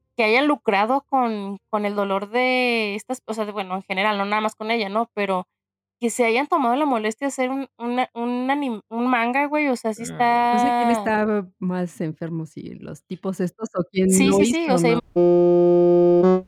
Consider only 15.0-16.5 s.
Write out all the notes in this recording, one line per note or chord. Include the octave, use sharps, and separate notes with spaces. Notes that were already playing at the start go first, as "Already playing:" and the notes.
F3
F#3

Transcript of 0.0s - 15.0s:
que hayan lucrado con, con el dolor de estas, o sea, de- bueno, en general, no nada más con ella, ¿no? Pero que se hayan tomado la molestia de hacer un, una- un, anim- un manga, güey, o sea, sí está... No sé quién está más enfermo, si los tipos estos o quién Sí, no sí, sí, hizo, o sea, y ¿no?